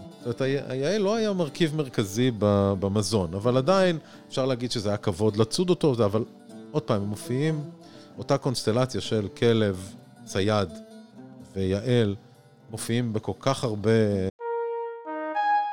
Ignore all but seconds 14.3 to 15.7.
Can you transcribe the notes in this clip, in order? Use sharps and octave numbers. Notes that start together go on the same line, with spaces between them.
A#4
D#4
G#5